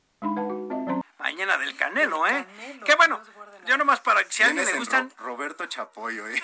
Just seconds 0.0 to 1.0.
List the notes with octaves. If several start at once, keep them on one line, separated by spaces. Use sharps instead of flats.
G#3 D4 D#4 B5
B4 F#5 A5
F#4
C4 F4 D#5 E5
F#3 C4 C#4 C5 A#5 C6